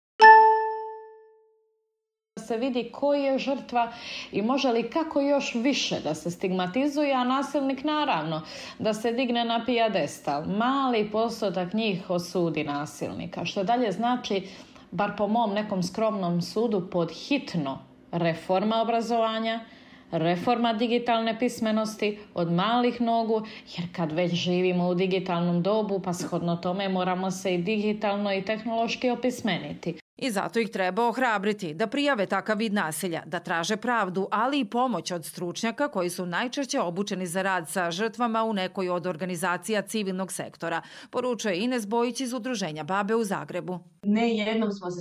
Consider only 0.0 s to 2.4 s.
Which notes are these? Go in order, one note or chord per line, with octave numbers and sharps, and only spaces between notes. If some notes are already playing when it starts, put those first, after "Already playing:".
A4 A5 A6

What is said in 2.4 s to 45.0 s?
se vidi koji je žrtva i može li kako još više da se stigmatizuje, a nasilnik naravno da se digne na pijadestal. Mali postotak njih osudi nasilnika, što dalje znači, bar po mom nekom skromnom sudu, pod hitno reforma obrazovanja, reforma digitalne pismenosti od malih nogu, jer kad već živimo u digitalnom dobu, pa shodno tome moramo se i digitalno i tehnološki opismeniti. I zato ih treba ohrabriti da prijave takav vid nasilja, da traže pravdu, ali i pomoć od stručnjaka koji su najčešće obučeni za rad sa žrtvama u nekoj od organizacija civilnog sektora, poručuje Ines Bojić iz Udruženja Babe u Zagrebu. Ne jednom smo se